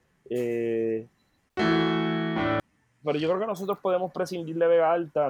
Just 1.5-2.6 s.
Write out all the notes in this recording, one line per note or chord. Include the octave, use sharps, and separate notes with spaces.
E3 A3 F#4
A2 A3 D4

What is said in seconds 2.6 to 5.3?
pero yo creo que nosotros podemos prescindir de Vega Alta.